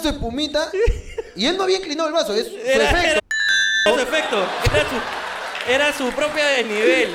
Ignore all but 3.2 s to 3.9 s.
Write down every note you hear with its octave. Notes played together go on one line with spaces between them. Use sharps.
A6
G#6
G6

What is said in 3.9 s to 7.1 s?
era su efecto. Era su, era su propia desnivel.